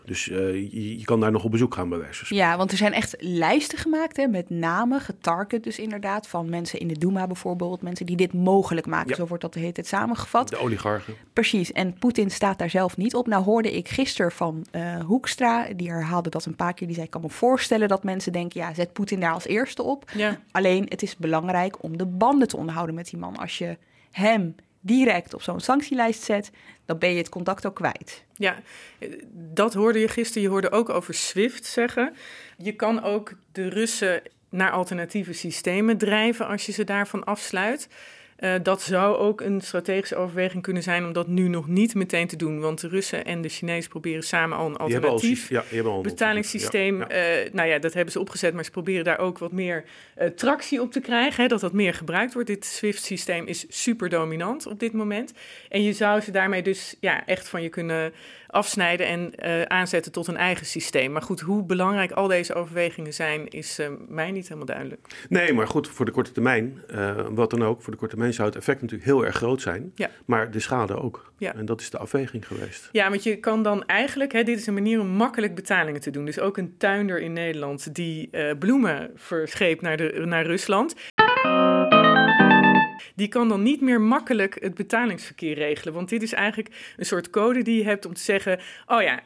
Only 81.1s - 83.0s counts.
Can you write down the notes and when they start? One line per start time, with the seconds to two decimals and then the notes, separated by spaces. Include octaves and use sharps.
81.19 A4
81.28 B4
81.37 C5
81.44 F#3 C4 D#5
81.92 E3 A3 C4 D#5
82.04 D#5
82.16 G5
82.28 A5
82.39 D#3 G3 B3 G5
82.51 A5
82.63 A5
82.75 A5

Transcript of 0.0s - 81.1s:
Dus je, je, kan daar nog op bezoek gaan bij wijze van Ja, want er zijn echt lijsten gemaakt hè, met namen, getarget dus inderdaad, van mensen in de Duma bijvoorbeeld, mensen die dit mogelijk maken. Ja. Zo wordt dat de hele tijd samengevat. De oligarchen. Precies, en Poetin staat daar zelf niet op. Nou hoorde ik gisteren van uh, Hoekstra, die herhaalde dat een paar keer. Die zei, ik kan me voorstellen dat mensen denken, ja, zet Poetin daar als eerste op. Ja. Alleen, het is belangrijk om de banden te onderhouden met die man. Als je hem direct op zo'n sanctielijst zet, dan ben je het contact ook kwijt. Ja, dat hoorde je gisteren. Je hoorde ook over SWIFT zeggen. Je kan ook de Russen naar alternatieve systemen drijven als je ze daarvan afsluit. Uh, dat zou ook een strategische overweging kunnen zijn om dat nu nog niet meteen te doen. Want de Russen en de Chinezen proberen samen al een alternatief al, ja, al betalingssysteem. Ja, ja. Uh, nou ja, dat hebben ze opgezet, maar ze proberen daar ook wat meer uh, tractie op te krijgen. Hè, dat dat meer gebruikt wordt. Dit SWIFT-systeem is super dominant op dit moment. En je zou ze daarmee dus ja, echt van je kunnen afsnijden en uh, aanzetten tot een eigen systeem. Maar goed, hoe belangrijk al deze overwegingen zijn, is uh, mij niet helemaal duidelijk. Nee, maar goed, voor de korte termijn, uh, wat dan ook, voor de korte termijn zou het effect natuurlijk heel erg groot zijn. Ja. Maar de schade ook. Ja. En dat is de afweging geweest. Ja, want je kan dan eigenlijk, hè, dit is een manier om makkelijk betalingen te doen. Dus ook een tuinder in Nederland die bloemen verscheept naar, de, naar Rusland,